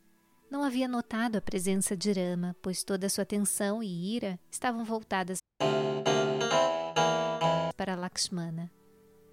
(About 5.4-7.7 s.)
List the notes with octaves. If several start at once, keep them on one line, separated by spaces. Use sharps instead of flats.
D2 C3 F3
D2 C3 F3 A#3
A#3
E2 E3 C4
E2 E3 A#3
F2 E3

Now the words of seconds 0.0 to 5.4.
Não havia notado a presença de Rama, pois toda sua atenção e ira estavam voltadas